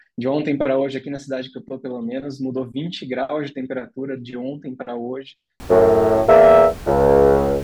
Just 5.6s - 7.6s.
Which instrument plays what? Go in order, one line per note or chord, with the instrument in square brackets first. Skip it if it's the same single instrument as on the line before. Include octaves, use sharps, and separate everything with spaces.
[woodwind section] F#2 A2
E2 A#3 E5
C#2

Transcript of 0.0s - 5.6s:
De ontem para hoje, aqui na cidade que eu estou, pelo menos, mudou 20 graus de temperatura de ontem para hoje.